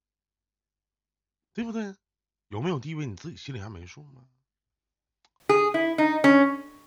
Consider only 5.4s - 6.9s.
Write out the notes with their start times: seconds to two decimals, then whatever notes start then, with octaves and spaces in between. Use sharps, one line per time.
5.49 G#4
5.74 E4
5.98 D#4
6.24 C#4